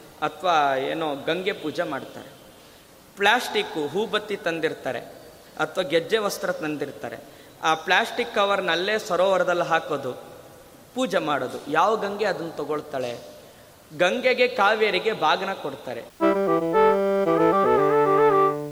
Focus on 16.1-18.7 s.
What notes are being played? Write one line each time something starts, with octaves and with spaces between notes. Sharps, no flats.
G3 E4
G3
E3 G4
E3
G3 A4
E3 G4
E3 A4
G3 G4
B2 A4
D3 G4
A4
G4
A4
G4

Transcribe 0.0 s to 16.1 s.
ಅಥವಾ ಏನೋ ಗಂಗೆ ಪೂಜೆ ಮಾಡ್ತಾರೆ. ಪ್ಲಾಸ್ಟಿಕ್ಕು ಹೂಬತ್ತಿ ತಂದಿರ್ತಾರೆ ಅಥವಾ ಗೆಜ್ಜೆ ವಸ್ತ್ರ ತಂದಿರ್ತಾರೆ. ಆ ಪ್ಲಾಸ್ಟಿಕ್ ಕವರ್ನಲ್ಲೇ ಸರೋವರದಲ್ಲಿ ಹಾಕೋದು, ಪೂಜೆ ಮಾಡೋದು. ಯಾವ ಗಂಗೆ ಅದನ್ನು ತಗೊಳ್ತಾಳೆ? ಗಂಗೆಗೆ ಕಾವೇರಿಗೆ ಬಾಗನ ಕೊಡ್ತಾರೆ.